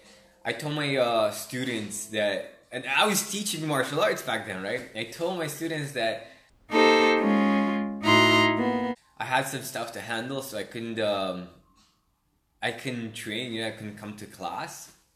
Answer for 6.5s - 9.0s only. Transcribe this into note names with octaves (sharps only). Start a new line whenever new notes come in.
A#3 D#4 G4 A4 C5
G#3 C#4 F4
A2 D#4 E4 F#4 A#5 C6
A#3 B3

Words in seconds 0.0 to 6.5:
I told my uh, students that, and I was teaching martial arts back then, right? I told my students that